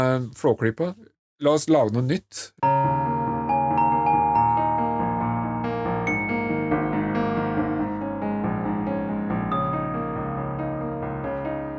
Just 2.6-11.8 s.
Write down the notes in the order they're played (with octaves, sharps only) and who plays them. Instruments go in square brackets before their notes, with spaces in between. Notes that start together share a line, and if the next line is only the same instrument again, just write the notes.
[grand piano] C#3 [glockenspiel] A#5
[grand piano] D#2
A#3
D#2
[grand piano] C#3 [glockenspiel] G#5
[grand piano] D#2
[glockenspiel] A#5
[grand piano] A#3
[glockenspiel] G#5
[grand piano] D#2
[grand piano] A#2 [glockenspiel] A#5
[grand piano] D#4
A#3
A#1
A#2
D#4
A#3
A#1
[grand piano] G#2 [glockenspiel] C#7
[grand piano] A#3
D#3
G#1
G#2
A#3
D#3
G#1
G#2
C#4
G#3
A#1
G#2
C#4
G#3
A#1
[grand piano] C#3 [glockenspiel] D#6
[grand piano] D#4
A#3
C#2
C#3
D#4
A#3
C#2
C#3
D#4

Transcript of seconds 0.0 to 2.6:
Flåklypa. La oss lage noe nytt.